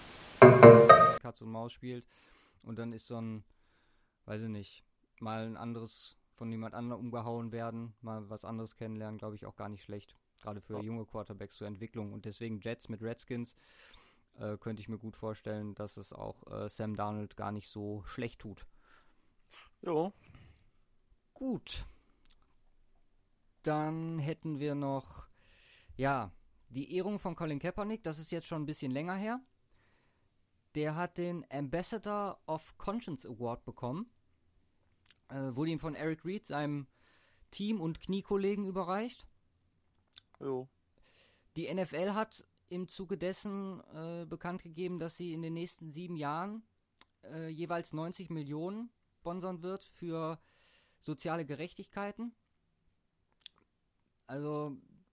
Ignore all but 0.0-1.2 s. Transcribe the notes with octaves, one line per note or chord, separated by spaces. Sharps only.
B2
A#2
D#5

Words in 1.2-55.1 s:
Katz und Maus spielt. Und dann ist so ein, weiß ich nicht, mal ein anderes von jemand anderem umgehauen werden, mal was anderes kennenlernen, glaube ich auch gar nicht schlecht. Gerade für Ja. junge Quarterbacks zur Entwicklung. Und deswegen Jets mit Redskins äh, könnte ich mir gut vorstellen, dass es auch äh, Sam Darnold gar nicht so schlecht tut. Jo, Gut. Dann hätten wir noch, ja, die Ehrung von Colin Kaepernick. Das ist jetzt schon ein bisschen länger her. Der hat den Ambassador of Conscience Award bekommen. Äh, wurde ihm von Eric Reed, seinem Team- und Kniekollegen, überreicht. jo. Die NFL hat im Zuge dessen äh, bekannt gegeben, dass sie in den nächsten sieben Jahren äh, jeweils 90 Millionen sponsern wird für soziale Gerechtigkeiten. Also